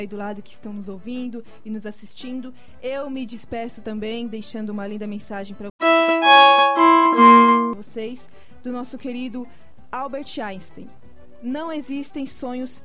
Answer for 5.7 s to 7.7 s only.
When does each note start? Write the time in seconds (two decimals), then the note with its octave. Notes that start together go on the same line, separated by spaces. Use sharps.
5.81 E4 E5
6.23 C#5 G#5
6.77 E4 C6
7.15 A#3 C6